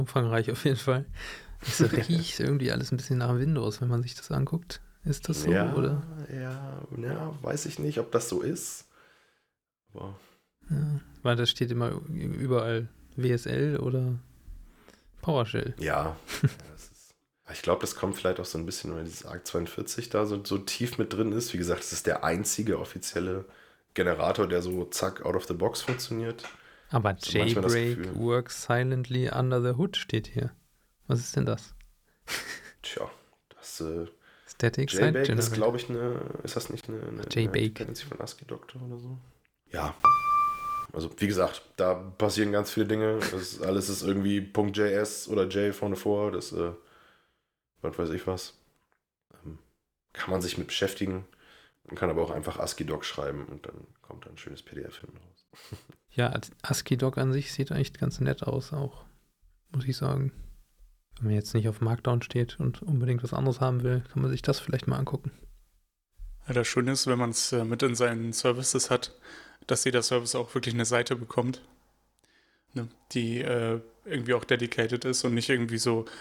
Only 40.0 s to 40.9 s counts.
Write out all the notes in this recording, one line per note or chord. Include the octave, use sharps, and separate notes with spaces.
D6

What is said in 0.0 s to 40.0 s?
umfangreich auf jeden Fall. Es riecht irgendwie alles ein bisschen nach Windows, wenn man sich das anguckt. Ist das so, ja, oder? Ja, ja, weiß ich nicht, ob das so ist. Aber. Ja, weil da steht immer überall WSL oder PowerShell. Ja. ist, ich glaube, das kommt vielleicht auch so ein bisschen, weil dieses ARC 42 da so, so tief mit drin ist. Wie gesagt, es ist der einzige offizielle Generator, der so zack out of the box funktioniert. Aber also Jailbreak works silently under the hood steht hier. Was ist denn das? Tja, das äh, Static JBake ist, glaube ich, eine, ist das nicht eine, eine, eine von ASCII Doctor oder so? Ja,